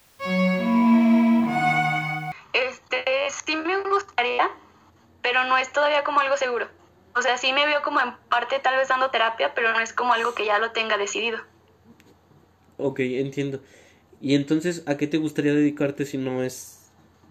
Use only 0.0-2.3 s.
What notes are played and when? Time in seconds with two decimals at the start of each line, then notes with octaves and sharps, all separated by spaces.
0.20 F#3 C#5
0.57 A#3 E4
1.44 D#3 F#5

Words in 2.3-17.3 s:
este sí me gustaría, pero no es todavía como algo seguro. O sea, sí me veo como en parte tal vez dando terapia, pero no es como algo que ya lo tenga decidido. Ok, entiendo. ¿Y entonces a qué te gustaría dedicarte si no es